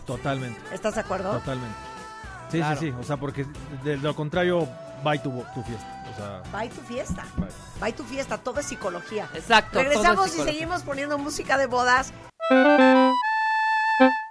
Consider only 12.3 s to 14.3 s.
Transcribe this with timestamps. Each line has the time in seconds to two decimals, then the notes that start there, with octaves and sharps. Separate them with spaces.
12.41 E5
12.51 C4 F#5
12.64 D4 G5
12.78 C4 A5
12.94 B5
13.23 A5
14.01 C4